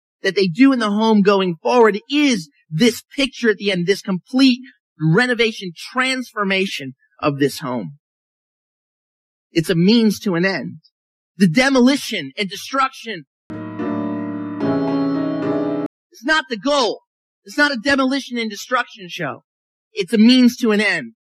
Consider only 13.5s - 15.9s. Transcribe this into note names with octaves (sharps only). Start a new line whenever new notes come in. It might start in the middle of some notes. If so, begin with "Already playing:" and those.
Already playing: A2 F#3 A#3 D#4
A2 F#3 A#3 D4
C3 E3 G#3 C#4
C#4
D#4
C3 E3 G#3 D4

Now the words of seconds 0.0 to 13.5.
that they do in the home going forward is this picture at the end, this complete renovation, transformation of this home. It's a means to an end. The demolition and destruction